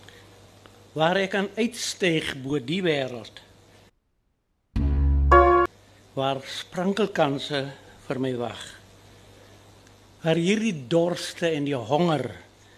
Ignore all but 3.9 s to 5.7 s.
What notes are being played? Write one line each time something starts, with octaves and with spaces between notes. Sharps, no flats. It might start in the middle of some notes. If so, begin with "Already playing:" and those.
C#2
F4 C#5